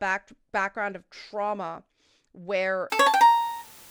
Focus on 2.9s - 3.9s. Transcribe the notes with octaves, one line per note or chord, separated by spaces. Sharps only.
A4
C#5
A5
G5
A#5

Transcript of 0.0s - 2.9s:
back background of trauma where